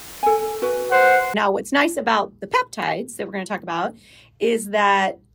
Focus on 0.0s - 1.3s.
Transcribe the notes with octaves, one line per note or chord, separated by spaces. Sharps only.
A4 G#5
F#4 B4
C5 F#5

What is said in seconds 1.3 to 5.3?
Now, what's nice about the peptides that we're going to talk about is that